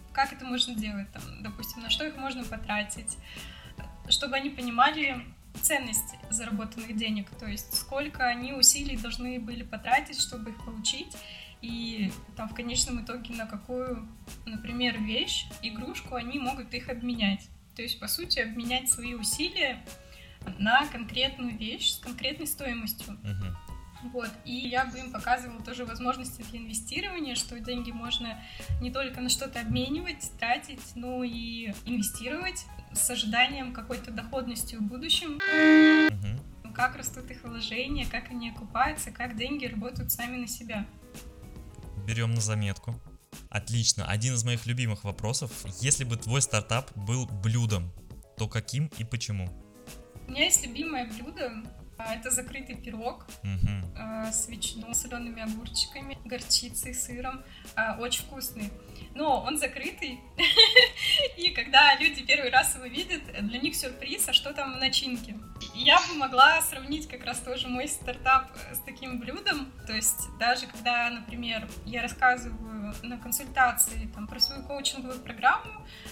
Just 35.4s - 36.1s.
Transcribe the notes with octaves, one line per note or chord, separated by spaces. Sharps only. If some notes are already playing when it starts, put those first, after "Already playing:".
Already playing: G4
D#4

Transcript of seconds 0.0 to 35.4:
как это можно делать, там, допустим, на что их можно потратить, чтобы они понимали ценность заработанных денег, то есть сколько они усилий должны были потратить, чтобы их получить, и там в конечном итоге на какую, например, вещь, игрушку они могут их обменять. То есть, по сути, обменять свои усилия на конкретную вещь с конкретной стоимостью. Uh-huh. Вот. И я бы им показывала тоже возможности для инвестирования, что деньги можно не только на что-то обменивать, тратить, но и инвестировать с ожиданием какой-то доходности в будущем,